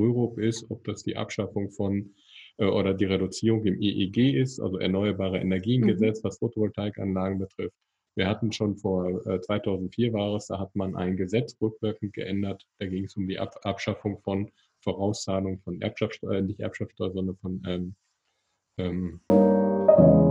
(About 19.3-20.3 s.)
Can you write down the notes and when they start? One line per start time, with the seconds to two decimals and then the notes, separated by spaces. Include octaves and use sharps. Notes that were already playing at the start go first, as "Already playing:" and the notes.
Already playing: G2 G3 A#3 D#4 C#5
19.88 D#5
19.97 E2 C#3 G#3 C#5